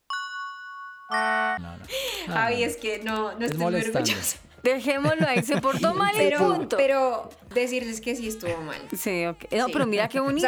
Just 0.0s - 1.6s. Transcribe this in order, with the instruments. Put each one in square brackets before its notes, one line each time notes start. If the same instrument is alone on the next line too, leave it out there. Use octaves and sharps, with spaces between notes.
[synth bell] C#6 F#6
[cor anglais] A3 [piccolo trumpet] F#5 [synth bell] D6 A#6